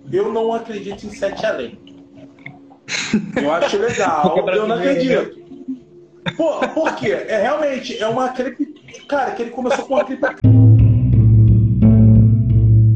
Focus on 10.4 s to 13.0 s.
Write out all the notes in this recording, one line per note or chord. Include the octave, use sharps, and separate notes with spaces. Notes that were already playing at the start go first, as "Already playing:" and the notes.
A2 C4
B1
A2
B1
A2 A3
B1
A2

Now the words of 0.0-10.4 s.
Eu não acredito em Sete Além. Eu acho legal, é eu não brasileiro, acredito. Por, por quê? É realmente, é uma clipe. Cara, que ele começou com uma clipe.